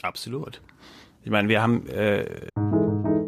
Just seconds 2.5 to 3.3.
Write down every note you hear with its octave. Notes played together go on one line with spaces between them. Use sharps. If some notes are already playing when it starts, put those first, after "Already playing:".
G#2
E3 G#3 D#4 A4
G#2
E3 G#3 D#4 A4